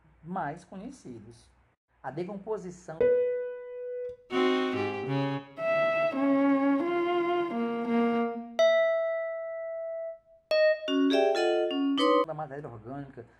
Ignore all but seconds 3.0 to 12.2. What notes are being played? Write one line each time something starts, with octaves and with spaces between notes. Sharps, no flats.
B4
C4 D#4 F#4
G#2 G4
C#3
E5
C#4
F4
A#3
A#3
E5
D#5
C#4 F#4
G4 G#4 D5 E5 G5
F4 A4 D#5 F#5
C#4
D4 D#4 B4 C#5 C6 D#6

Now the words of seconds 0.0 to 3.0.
mais conhecidos. A decomposição